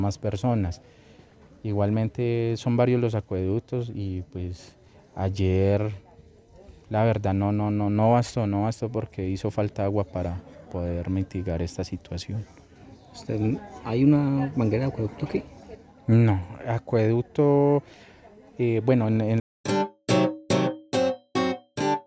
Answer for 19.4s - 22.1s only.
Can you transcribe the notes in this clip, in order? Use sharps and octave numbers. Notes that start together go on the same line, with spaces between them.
D3 G3 D4
C3 D#3 F#3 A3 C4
C3 D#3 F#3 A3 C4
F#2 F#3 C4 F#4
F#2 F#3 C4 F#4
D3 G3 D4 G4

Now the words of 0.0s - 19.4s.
más personas. Igualmente son varios los acueductos y pues Ayer, la verdad, no, no, no, no bastó, no bastó porque hizo falta agua para poder mitigar esta situación. ¿Hay una manguera de acueducto aquí? No, acueducto, eh, bueno, en,